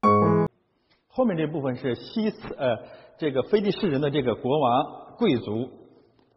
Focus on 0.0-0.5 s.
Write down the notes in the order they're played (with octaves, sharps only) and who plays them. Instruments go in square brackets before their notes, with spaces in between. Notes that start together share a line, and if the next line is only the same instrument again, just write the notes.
[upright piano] G#2 C#6
E3 G#3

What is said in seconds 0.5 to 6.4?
后面这部分是西斯呃这个非利士人的这个国王、贵族、